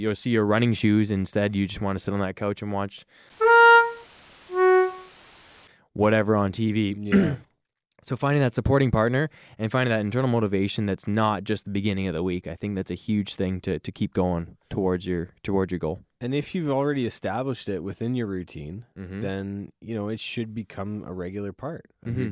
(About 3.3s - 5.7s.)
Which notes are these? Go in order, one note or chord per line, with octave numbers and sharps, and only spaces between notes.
A4
A#4
F#4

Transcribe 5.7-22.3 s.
whatever on TV. Yeah. So finding that supporting partner and finding that internal motivation that's not just the beginning of the week, I think that's a huge thing to to keep going towards your towards your goal. And if you've already established it within your routine, Mhm. then you know it should become a regular part of your Mhm.